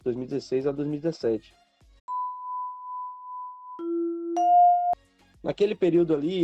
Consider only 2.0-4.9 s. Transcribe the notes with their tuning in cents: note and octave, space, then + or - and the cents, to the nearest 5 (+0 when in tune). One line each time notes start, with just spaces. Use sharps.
B5 +20
E4 +45
F5 +20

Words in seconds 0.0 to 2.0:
2016 a 2017.